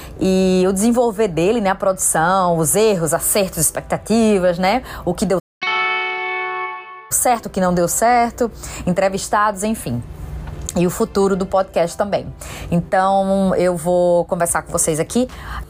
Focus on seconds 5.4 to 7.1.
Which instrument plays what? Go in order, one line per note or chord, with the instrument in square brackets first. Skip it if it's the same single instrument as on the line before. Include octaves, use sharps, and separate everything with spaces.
[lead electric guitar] F#4 A4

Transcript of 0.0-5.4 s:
e o desenvolver dele, né, a produção, os erros, acertos, expectativas, né, o que deu